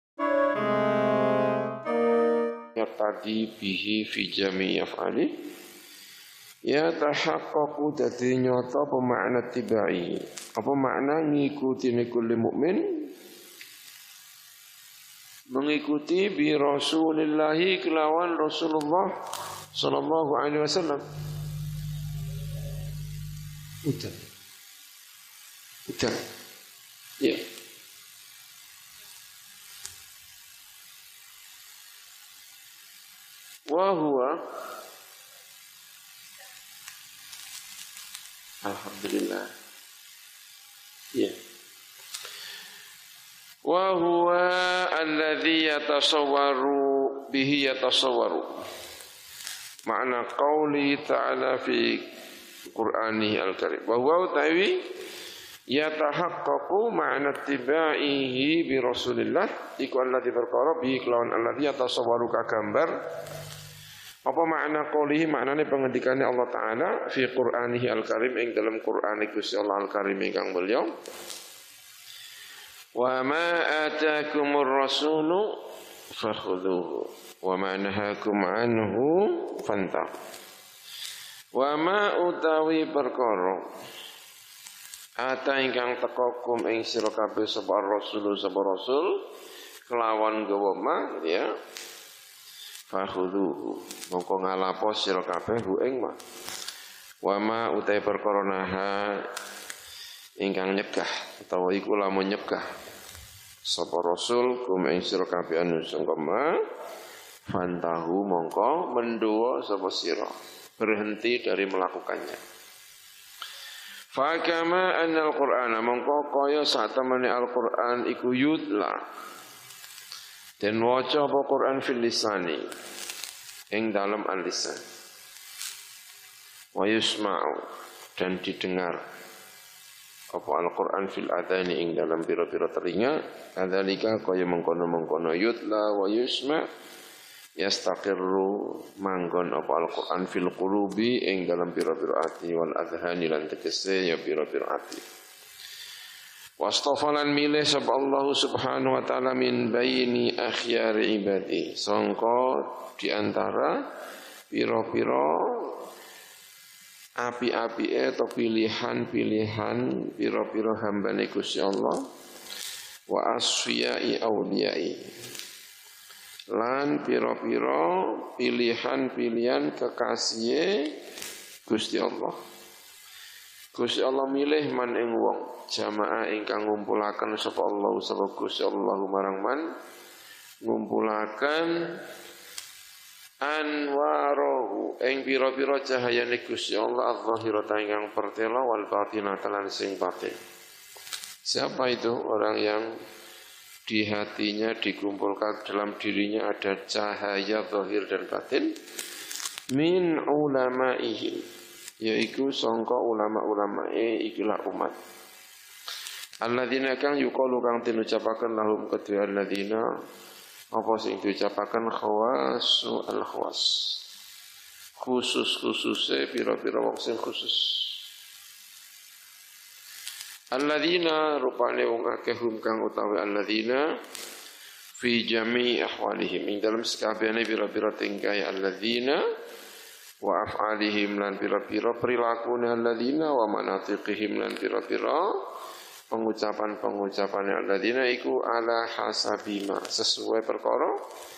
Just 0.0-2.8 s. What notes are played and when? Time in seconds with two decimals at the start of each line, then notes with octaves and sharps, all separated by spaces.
0.19 D4 E4 C#5
0.55 C3 G#3 A3
1.86 A#3 D#4 D5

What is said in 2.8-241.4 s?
ya tadi bihi fi jami yaf'ali ya tahaqqaqu dadi nyata apa makna tibai apa makna ngikuti kulli mukmin mengikuti bi Rasulillahi kelawan Rasulullah sallallahu alaihi wasallam. Udah. Udah. Ya. Wa huwa Alhamdulillah. Ya. Yeah wa huwa alladhi yatasawwaru bihi yatasawwaru. Makna qauli ta'ala fi Qur'ani al-Karim. Wa huwa utawi yatahaqqaqu ma'na tibaihi bi Rasulillah. Iku alladhi perkara bi kelawan alladhi yatasawwaru kagambar apa makna qaulihi maknane pengendikannya Allah taala fi Qur'anihi al-Karim ing dalam Qur'an Gusti Allah al-Karim ingkang mulya Wa ma atakumur rasulu fakhudhuhu wa ma nahakum anhu fantah. Wa ma utawi perkara ata ingkang teka kum ing sira kabeh sapa rasul sapa rasul kelawan gawa ma ya. Fakhudhuhu mongko ngalapo sira kabeh ing ma. Wa ma utawi perkara ingkang nyegah utawa iku lamun nyegah. Sapa rasul kum ing sira kabeh anu fantahu mongko mendoa sapa sira. Berhenti dari melakukannya. Fakama anna al-Qur'an mongko kaya sak temene Al-Qur'an iku yutla. Dan waca apa Qur'an fil lisani? Ing dalam al-lisan. Wa yusma'u dan didengar apa Al-Quran fil adhani ing dalam pira-pira telinga? Kadzalika kaya mengkono-mengkono yutla wa yusma yastaqirru manggon apa Al-Quran fil qulubi ing dalam pira-pira ati wal adhani lan tegese ya pira-pira ati. Wastafalan milih sab Allah subhanahu wa ta'ala min baini akhyari ibadi. Songko di antara piro-piro api-api atau pilihan-pilihan piro-piro hambane Gusti Allah. Wa asfiyai auliyai lan piro-piro pilihan-pilihan kekasih Gusti Allah. Gusti Allah milih man ing wong. Jamaah ingkang ngumpulaken sapa Allah sapa Gusti Allah marang man ngumpulaken anwarohu ing pira-pira cahayane Gusti Allah az-zahirata ingkang pertela wal batinata lan sing batin. Siapa itu orang yang di hatinya dikumpulkan dalam dirinya ada cahaya zahir dan batin? Min ulamaihim yaitu sangka ulama-ulama e ikilah umat. Alladzina kang yuqalu kang tinucapaken lahum kedua alladzina apa sing diucapaken? Khawasu al khawas khusus khususnya pira-pira wong sing khusus. Alladzina rupane wong akeh hum kang utawi alladzina fi jami ahwalihim. Ing dalam sekabehane pira-pira tingkai alladzina wa af'alihim lan pira-pira perilakune alladzina wa manatiqihim lan pira-pira pengucapan-pengucapan alladzina iku ala hasabima sesuai perkara